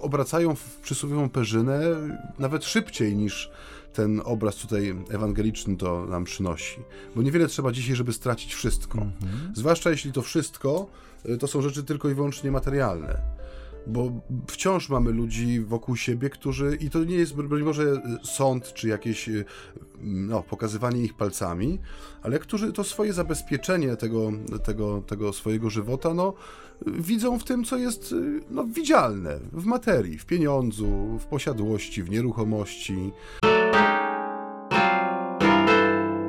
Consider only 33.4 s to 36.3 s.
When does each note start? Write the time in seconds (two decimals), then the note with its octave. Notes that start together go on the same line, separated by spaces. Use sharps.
33.43 F#3 A3 D4 A4
33.73 G#3 C#4 D#4 G4
34.71 F#3 G3 C4 F4
35.40 G2 E3 F4 A#4
35.67 A4 B4 C5